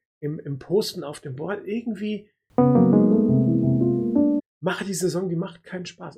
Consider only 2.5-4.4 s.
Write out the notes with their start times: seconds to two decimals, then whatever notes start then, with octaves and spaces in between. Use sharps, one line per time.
2.58 C#3 B3
2.75 F#3 A#3
2.93 G#3 D#4
3.11 A3
3.28 C3
3.46 E3
3.63 C3
3.81 F4
3.98 A#3
4.15 D4